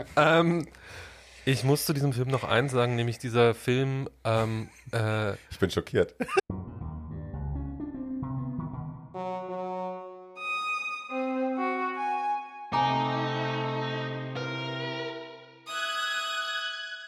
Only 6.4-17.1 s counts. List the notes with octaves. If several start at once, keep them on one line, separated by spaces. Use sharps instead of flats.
F#2
A#2
D#2
G2
C#2
C#4
D4
C4
C3
B3
D#3
B2
F#3
F#3
D#6
C4
F#4
G#5
C3 A3 D#4 G#5 A#5 D6
E4 A#4 B4
E5 D#6 F#6 G#6